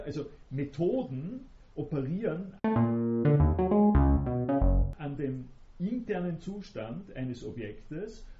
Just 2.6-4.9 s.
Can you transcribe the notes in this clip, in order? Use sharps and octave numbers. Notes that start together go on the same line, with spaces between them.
A3
A#2
D3
D#2
F#3
G#3
C#2
B2
C#3
F#1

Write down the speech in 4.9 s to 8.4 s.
an dem internen Zustand eines Objektes